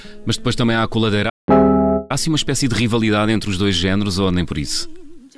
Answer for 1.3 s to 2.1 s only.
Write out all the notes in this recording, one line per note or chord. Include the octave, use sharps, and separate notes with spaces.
D#2 G3 C4 G#4 E5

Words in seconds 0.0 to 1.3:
mas depois também há a coladeira.